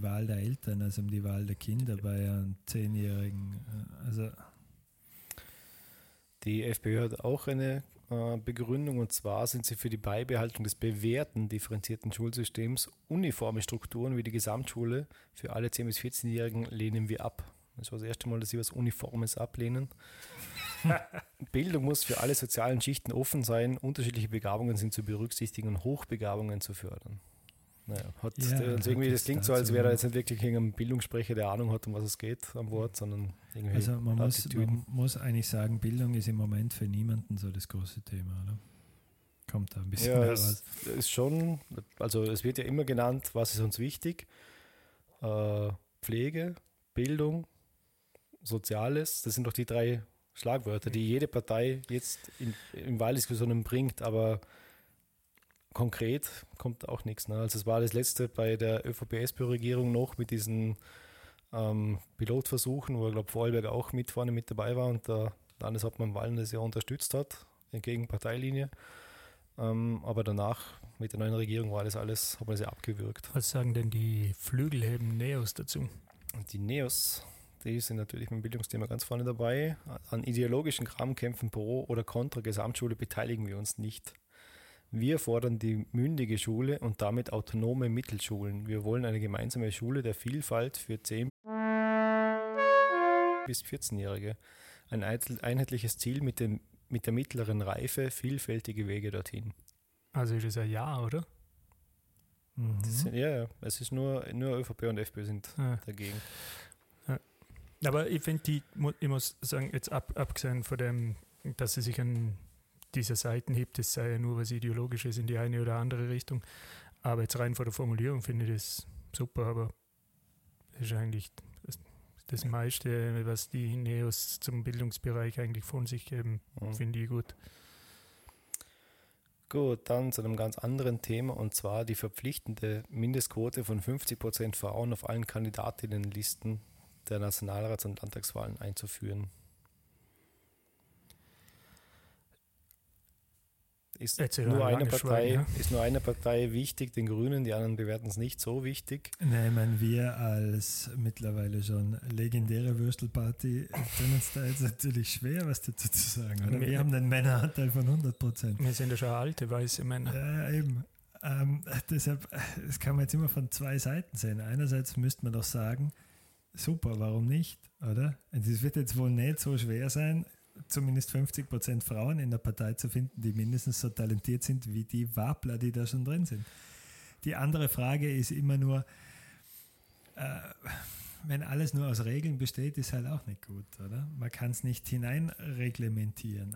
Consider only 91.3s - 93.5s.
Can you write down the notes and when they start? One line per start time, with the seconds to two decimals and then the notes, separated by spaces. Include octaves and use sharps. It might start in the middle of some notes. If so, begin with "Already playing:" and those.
91.47 A3
92.57 C#5
92.92 F4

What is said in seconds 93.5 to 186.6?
bis 14-Jährige. Ein einheitliches Ziel mit, dem, mit der mittleren Reife, vielfältige Wege dorthin. Also ist es ein Ja, oder? Mhm. Sind, ja, ja, es ist nur, nur ÖVP und FPÖ sind Ja. dagegen. Aber ich finde, die, ich muss sagen, jetzt ab, abgesehen von dem, dass sie sich an dieser Seiten hebt, das sei ja nur was Ideologisches in die eine oder andere Richtung. Aber jetzt rein von der Formulierung finde ich das super, aber das ist eigentlich das, das meiste, was die Neos zum Bildungsbereich eigentlich von sich geben, Mhm. finde ich gut. Gut, dann zu einem ganz anderen Thema und zwar die verpflichtende Mindestquote von 50% Frauen auf allen Kandidatinnenlisten der Nationalrats- und Landtagswahlen einzuführen. Ist nur, ein eine Partei, Schweigen, ist nur eine Partei wichtig, den Grünen, die anderen bewerten es nicht so wichtig. Nein, ich meine, wir als mittlerweile schon legendäre Würstelparty tun uns da jetzt natürlich schwer, was dazu zu sagen. Oder? Wir haben einen Männeranteil von 100 Prozent. Wir sind ja schon alte weiße Männer. Ja, eben. Ähm, deshalb, das kann man jetzt immer von zwei Seiten sehen. Einerseits müsste man doch sagen, super, warum nicht, oder? Es wird jetzt wohl nicht so schwer sein, zumindest 50 Prozent Frauen in der Partei zu finden, die mindestens so talentiert sind wie die Wabler, die da schon drin sind. Die andere Frage ist immer nur, äh, wenn alles nur aus Regeln besteht, ist halt auch nicht gut, oder? Man kann es nicht hineinreglementieren,